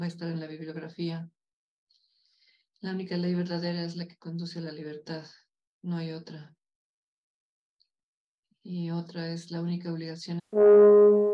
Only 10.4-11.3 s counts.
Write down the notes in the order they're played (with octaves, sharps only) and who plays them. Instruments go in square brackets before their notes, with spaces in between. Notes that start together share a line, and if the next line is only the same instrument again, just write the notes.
[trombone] G#3